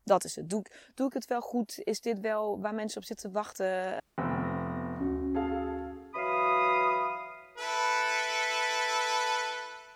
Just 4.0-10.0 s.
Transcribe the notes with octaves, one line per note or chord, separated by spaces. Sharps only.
F1 B3 E6
A#6
D2 C#4 F#4
G#4 A4 F5
E3 F#3 F5 B5 D#6
E4 A4 B4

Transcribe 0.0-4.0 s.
Dat is het. Doe, doe ik het wel goed? Is dit wel waar mensen op zitten te wachten?